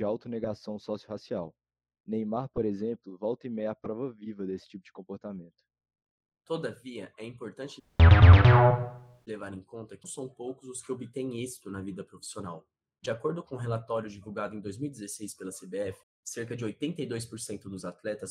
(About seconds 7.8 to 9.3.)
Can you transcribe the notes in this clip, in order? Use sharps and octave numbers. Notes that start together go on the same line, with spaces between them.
E2
G#2
F2
G2
B2